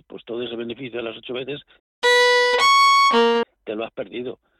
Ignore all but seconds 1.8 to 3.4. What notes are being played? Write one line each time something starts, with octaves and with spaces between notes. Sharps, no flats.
B4
C#6
A#3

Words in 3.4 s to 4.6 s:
te lo has perdido.